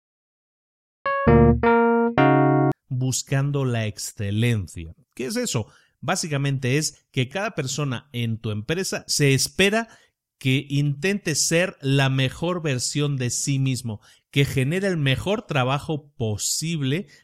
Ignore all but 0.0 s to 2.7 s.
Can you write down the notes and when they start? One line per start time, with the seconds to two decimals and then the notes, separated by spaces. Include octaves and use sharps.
1.06 C#5
1.27 D2 A#2 A#3
1.63 A#3 A#4
2.18 C#3 D#4 F#4 F5